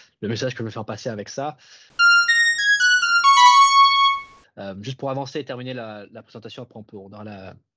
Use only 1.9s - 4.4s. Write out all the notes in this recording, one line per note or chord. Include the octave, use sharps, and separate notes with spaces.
F6
A#6
G#6
F#6
F6
C#6
B5
C#6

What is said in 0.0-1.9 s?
message que je veux faire passer avec ça.